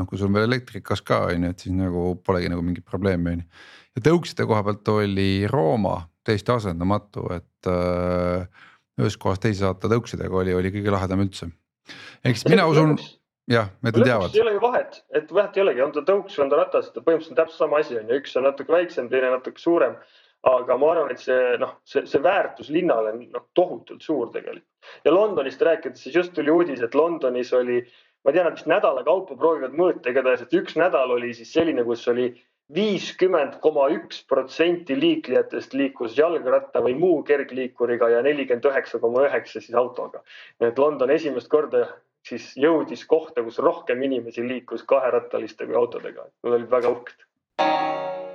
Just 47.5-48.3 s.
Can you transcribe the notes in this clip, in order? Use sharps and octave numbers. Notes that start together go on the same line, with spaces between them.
D#3 F#3 C#4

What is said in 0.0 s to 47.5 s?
kui sul veel elektrikas ka on ju, et siis nagu polegi nagu mingit probleemi on ju. ja tõukside koha pealt oli Rooma täiesti asendamatu, et äh, ühest kohast teise saata tõuksidega oli, oli kõige lahedam üldse. siis mina usun jah, need teavad. ei ole ju vahet, et vahet ei olegi, on ta tõuks või on ta ratas, põhimõtteliselt on täpselt sama asi on ju, üks on natuke väiksem, teine natuke suurem. aga ma arvan, et see noh, see, see väärtus linnale on noh, tohutult suur tegelikult. ja Londonist rääkides, siis just tuli uudis, et Londonis oli, ma tean, et vist nädala kaupa proovivad mõõta, igatahes, et üks nädal oli siis selline, kus oli viiskümmend koma üks protsenti liiklejatest liikus jalgratta või muu kergliikuriga ja nelikümmend üheksa koma üheksa siis autoga. nii et London esimest korda siis jõudis kohta, kus rohkem inimesi liikus kaherattaliste kui autodega, nad olid väga uhked.